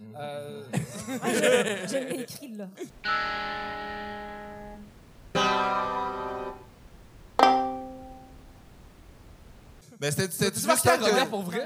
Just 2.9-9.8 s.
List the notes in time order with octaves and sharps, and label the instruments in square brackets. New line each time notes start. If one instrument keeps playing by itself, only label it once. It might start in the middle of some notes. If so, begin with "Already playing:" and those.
[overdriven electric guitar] G#3 D4 [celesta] E6 F#6
[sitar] B2 G3 C4
[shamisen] C4 G4